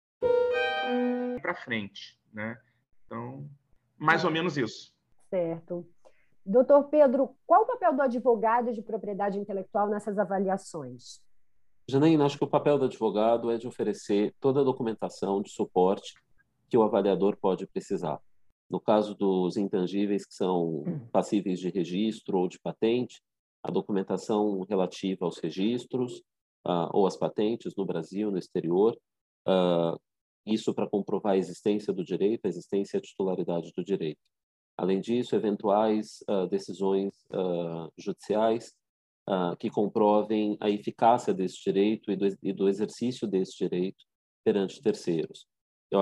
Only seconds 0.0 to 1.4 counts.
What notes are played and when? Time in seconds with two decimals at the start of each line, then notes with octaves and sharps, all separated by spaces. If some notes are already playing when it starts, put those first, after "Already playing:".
0.22 A#4 B4
0.52 D#5 G5
0.85 B3